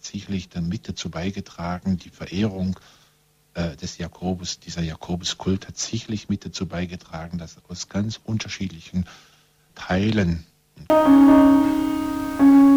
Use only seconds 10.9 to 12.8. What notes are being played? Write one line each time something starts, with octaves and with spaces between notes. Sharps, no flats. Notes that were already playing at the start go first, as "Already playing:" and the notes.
Already playing: D#4
C#4
D#4
C#4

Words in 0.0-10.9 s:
hat sicherlich dann mit dazu beigetragen, die Verehrung äh, des Jakobus, dieser Jakobuskult hat sicherlich mit dazu beigetragen, dass aus ganz unterschiedlichen Teilen und